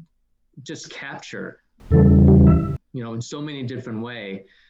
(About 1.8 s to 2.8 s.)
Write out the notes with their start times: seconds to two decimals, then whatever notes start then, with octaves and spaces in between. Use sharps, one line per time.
1.91 E2 C#3 E3 G3 A4
2.28 G4
2.47 E5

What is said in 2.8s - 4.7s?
you know, in so many different way.